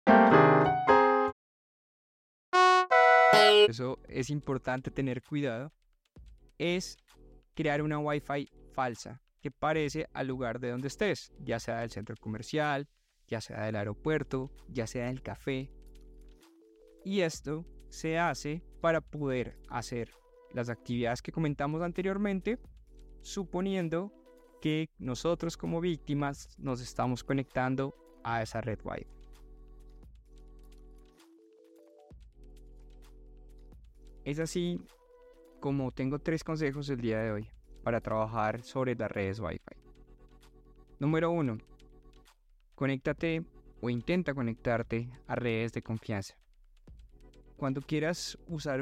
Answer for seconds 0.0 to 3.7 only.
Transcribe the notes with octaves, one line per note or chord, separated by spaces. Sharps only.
G3 A3 A#3 C4 G4
C3 D#3 D4 G#4
F#5
C4 G#4 A#5 C6
F#4
B4 E5 F#5
G#3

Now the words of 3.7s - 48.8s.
eso es importante tener cuidado, es crear una Wi-Fi falsa que parece al lugar de donde estés, ya sea del centro comercial, ya sea del aeropuerto, ya sea del café. Y esto se hace para poder hacer las actividades que comentamos anteriormente, suponiendo que nosotros como víctimas nos estamos conectando a esa red Wi-Fi. Es así como tengo tres consejos el día de hoy para trabajar sobre las redes Wi-Fi. Número uno, conéctate o intenta conectarte a redes de confianza. Cuando quieras usar